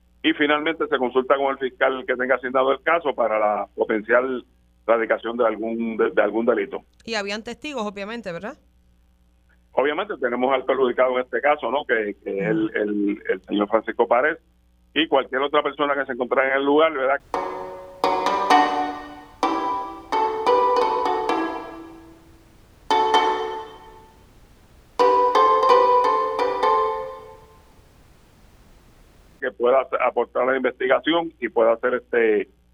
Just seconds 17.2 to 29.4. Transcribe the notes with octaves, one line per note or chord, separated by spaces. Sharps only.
F#3
F#3
G3
D4 F#4
E4 G4
F#4 A4
G4 B4
B4
F#4 A4
F#4 A4
E4 G4
F#4 A4
F#4 A4
G4 B4
A4 C5
C5
G4 B4
A4 C5
G4 B4
A4 C5